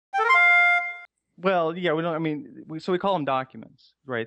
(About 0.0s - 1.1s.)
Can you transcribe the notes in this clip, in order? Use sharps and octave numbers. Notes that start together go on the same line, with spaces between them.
G5
A4
A#4
C6
F5